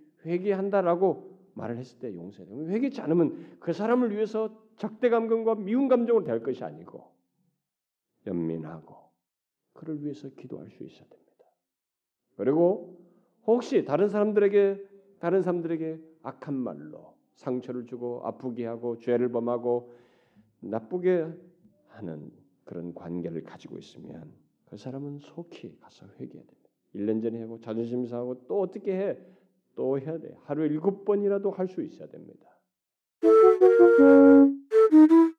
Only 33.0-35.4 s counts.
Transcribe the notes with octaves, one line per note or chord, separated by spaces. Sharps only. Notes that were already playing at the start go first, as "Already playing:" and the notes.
E4 A4
F#4
F#4 B4
A#4
F4
C#4
A4
D#4
E4